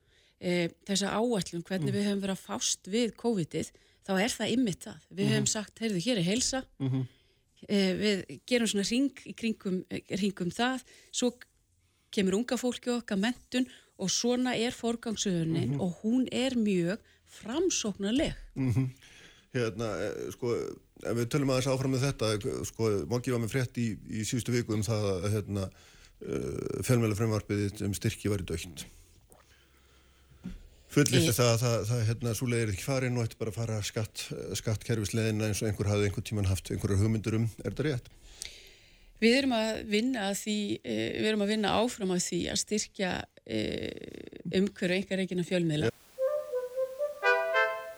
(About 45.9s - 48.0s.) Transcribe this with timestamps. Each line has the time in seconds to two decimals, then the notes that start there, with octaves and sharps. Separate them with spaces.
46.19 C5
46.28 D5
46.52 B4
46.75 C5
46.99 D5
47.22 G4 B4 E5
47.54 A4 C5